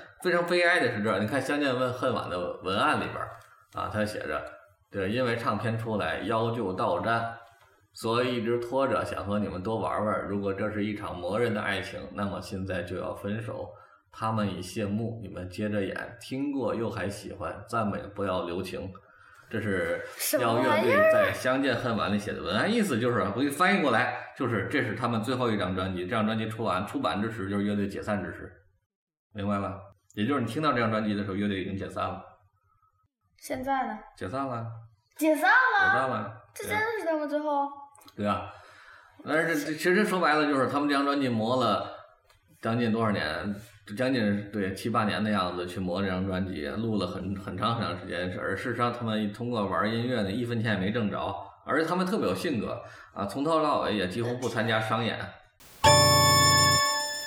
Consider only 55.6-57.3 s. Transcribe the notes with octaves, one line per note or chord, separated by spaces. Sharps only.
F#2 B2 D3 D5 A5 C#6 A6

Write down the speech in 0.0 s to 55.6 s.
非常悲哀的是这儿，你看《相见恨晚》的文案里边儿啊，他写着，对，因为唱片出来，妖就到站，所以一直拖着，想和你们多玩玩。如果这是一场磨人的爱情，那么现在就要分手。他们已谢幕，你们接着演，听过又还喜欢，赞美不要留情。这是什么乐队在《相见恨晚》里写的文案，意思就是我给你翻译过来，就是这是他们最后一张专辑，这张专辑出完出版之时就是乐队解散之时，明白吧？也就是你听到这张专辑的时候，乐队已经解散了，现在呢？解散了，解散了解，散了，这真的是他们最后对啊。但是这其实说白了，就是他们这张专辑磨了将近多少年，将近对七八年的样子去磨这张专辑，录了很很长很长时间。而事实上，他们通过玩音乐呢，一分钱也没挣着，而且他们特别有性格啊，从头到尾也几乎不参加商演，